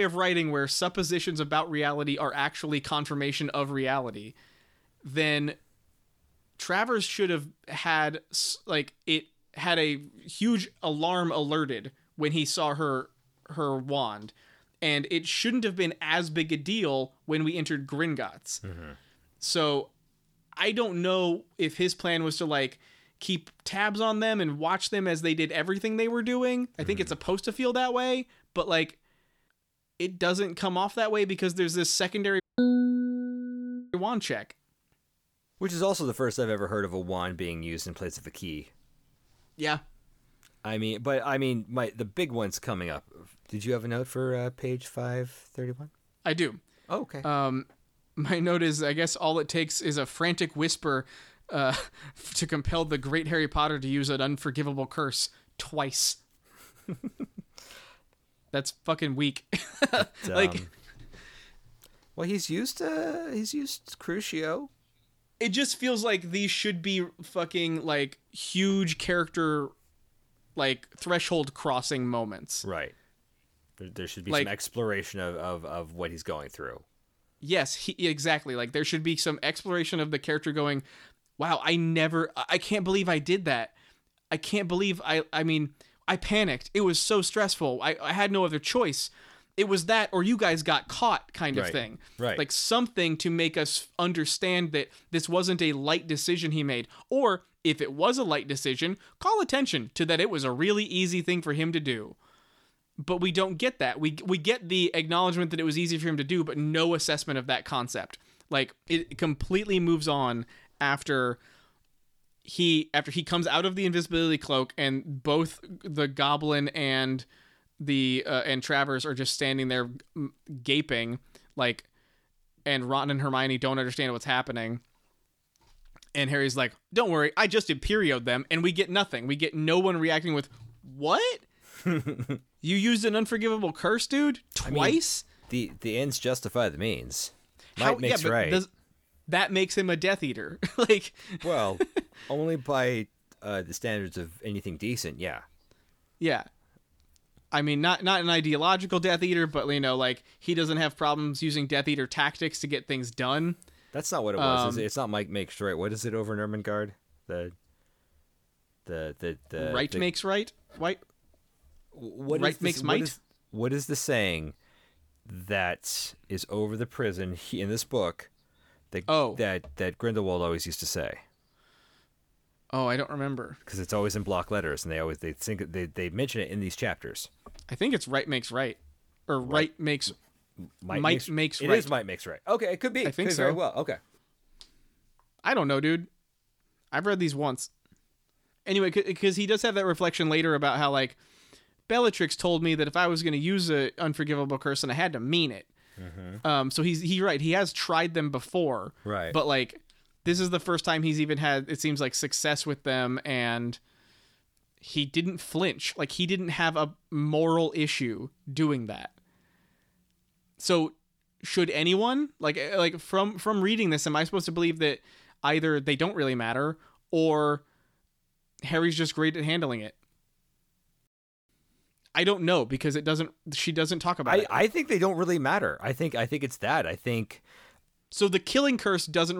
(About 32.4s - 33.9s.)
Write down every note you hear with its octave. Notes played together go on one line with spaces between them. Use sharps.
B3